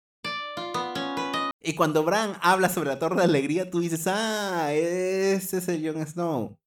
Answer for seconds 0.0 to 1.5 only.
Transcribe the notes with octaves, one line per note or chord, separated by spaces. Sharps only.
D5
F4
B3
C#4
B4
D#5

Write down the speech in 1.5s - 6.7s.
Y cuando Bran habla sobre la Torre de la Alegría, tú dices, ah, ese es el Jon Snow.